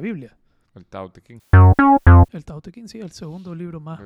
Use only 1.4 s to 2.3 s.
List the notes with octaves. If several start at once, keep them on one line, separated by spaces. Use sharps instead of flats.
F#2
C#4
F2